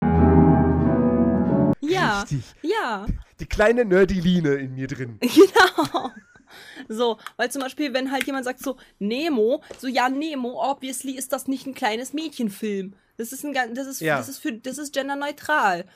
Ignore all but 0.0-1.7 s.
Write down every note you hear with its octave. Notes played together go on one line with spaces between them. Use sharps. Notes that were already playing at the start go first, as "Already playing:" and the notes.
E2
C3 D#3
E2
C3 D#3
A#2
F#3 B3 E4
A#2
F#3 B3 E4
F#2
D3 F#3 A3 C#4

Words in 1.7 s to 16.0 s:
Ja. Richtig. ja, Die kleine Nerdiline in mir drin. genau. So, weil zum Beispiel, wenn halt jemand sagt so, Nemo, so ja, Nemo, obviously ist das nicht ein kleines Mädchenfilm. Das ist ein das ist, Ja. das ist für, das ist genderneutral.